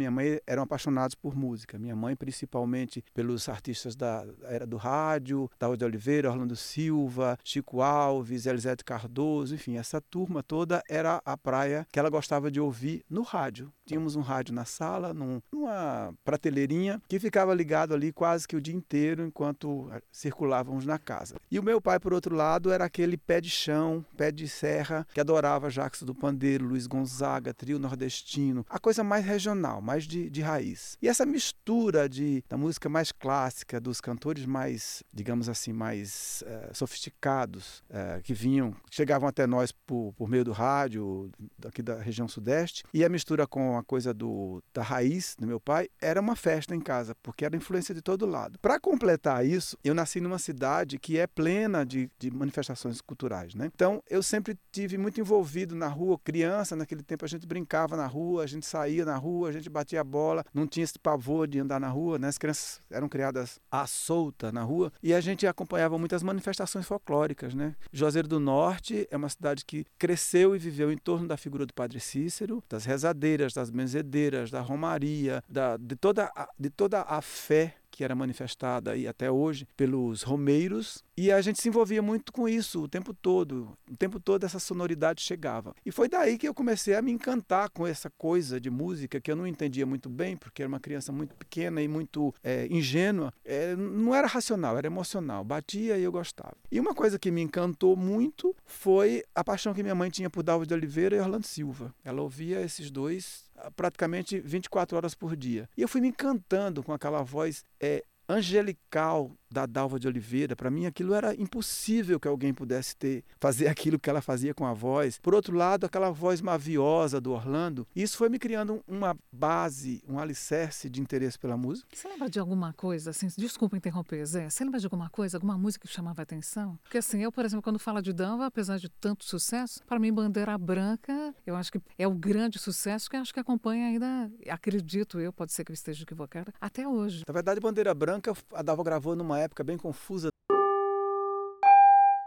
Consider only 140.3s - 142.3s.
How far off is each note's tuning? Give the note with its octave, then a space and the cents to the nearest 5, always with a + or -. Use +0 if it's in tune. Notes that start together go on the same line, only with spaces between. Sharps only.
G4 +25
G5 +30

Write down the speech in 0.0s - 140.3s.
minha mãe eram apaixonados por música. Minha mãe, principalmente, pelos artistas da era do rádio, David de Oliveira, Orlando Silva, Chico Alves, Elisete Cardoso, enfim, essa turma toda era a praia que ela gostava de ouvir no rádio. Tínhamos um rádio na sala, num, numa prateleirinha, que ficava ligado ali quase que o dia inteiro enquanto circulávamos na casa. E o meu pai, por outro lado, era aquele pé de chão, pé de serra, que adorava Jacques do Pandeiro, Luiz Gonzaga, trio nordestino, a coisa mais regional, mais de, de raiz. E essa mistura de, da música mais clássica, dos cantores mais, digamos assim, mais uh, sofisticados, uh, que vinham, chegavam até nós por, por meio do rádio, daqui da região sudeste, e a mistura com a coisa do, da raiz do meu pai, era uma festa em casa, porque era influência de todo lado. Para completar isso, eu nasci numa cidade que é plena de, de manifestações culturais, né? Então, eu sempre tive muito envolvido na rua, criança, naquele tempo a gente brincava na rua, a gente saía na rua, a gente batia bola, não tinha esse pavor de andar na rua, né? As crianças eram criadas à solta na rua e a gente acompanhava muitas manifestações folclóricas, né? Juazeiro do Norte é uma cidade que cresceu e viveu em torno da figura do Padre Cícero, das rezadeiras, das benzedeiras, da romaria, da, de, toda a, de toda a fé que era manifestada aí até hoje pelos romeiros e a gente se envolvia muito com isso o tempo todo. O tempo todo essa sonoridade chegava. E foi daí que eu comecei a me encantar com essa coisa de música que eu não entendia muito bem, porque era uma criança muito pequena e muito é, ingênua. É, não era racional, era emocional. Batia e eu gostava. E uma coisa que me encantou muito foi a paixão que minha mãe tinha por Dalva de Oliveira e Orlando Silva. Ela ouvia esses dois praticamente 24 horas por dia. E eu fui me encantando com aquela voz é, angelical da Dalva de Oliveira. Para mim, aquilo era impossível que alguém pudesse ter fazer aquilo que ela fazia com a voz. Por outro lado, aquela voz maviosa do Orlando. Isso foi me criando uma base, um alicerce de interesse pela música. Você lembra de alguma coisa, assim, desculpa interromper, Zé, você lembra de alguma coisa, alguma música que chamava atenção? Porque assim, eu, por exemplo, quando falo de Dalva, apesar de tanto sucesso, para mim, Bandeira Branca, eu acho que é o grande sucesso que acho que acompanha ainda, acredito eu, pode ser que eu esteja equivocada, até hoje. Na verdade, Bandeira Branca, a Dalva gravou numa época bem confusa